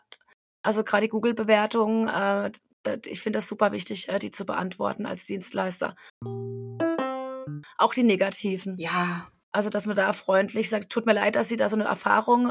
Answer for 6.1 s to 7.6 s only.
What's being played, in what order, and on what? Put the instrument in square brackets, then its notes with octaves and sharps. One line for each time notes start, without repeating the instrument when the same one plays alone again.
[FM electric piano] A#2 G4
[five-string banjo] E4
[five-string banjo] C4 [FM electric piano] G5 E6
[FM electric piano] D3